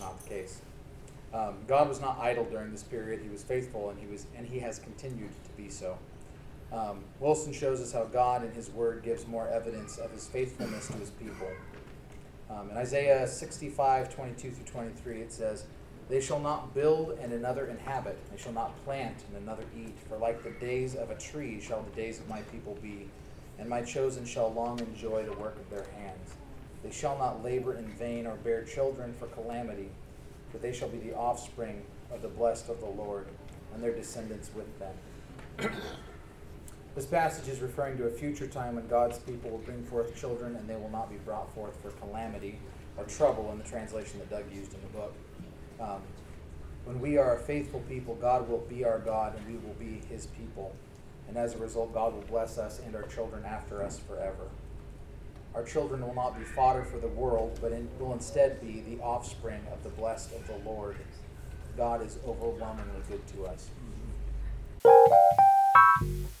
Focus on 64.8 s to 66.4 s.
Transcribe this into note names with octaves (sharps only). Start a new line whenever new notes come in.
A#4 C5 G5 G#5
D5 F5 G5
G5
B5 C#6 E6 G6
G1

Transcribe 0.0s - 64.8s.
not the case. Um, God was not idle during this period. He was faithful, and he was, and he has continued to be so. Um, Wilson shows us how God in His Word gives more evidence of His faithfulness to His people um, in Isaiah 65, 22 through 23, it says, They shall not build and another inhabit, they shall not plant and another eat, for like the days of a tree shall the days of my people be, and my chosen shall long enjoy the work of their hands. They shall not labor in vain or bear children for calamity, for they shall be the offspring of the blessed of the Lord, and their descendants with them. This passage is referring to a future time when God's people will bring forth children and they will not be brought forth for calamity or trouble in the translation that Doug used in the book. Um, when we are a faithful people, God will be our God and we will be his people. And as a result, God will bless us and our children after us forever. Our children will not be fodder for the world, but in, will instead be the offspring of the blessed of the Lord. God is overwhelmingly good to us.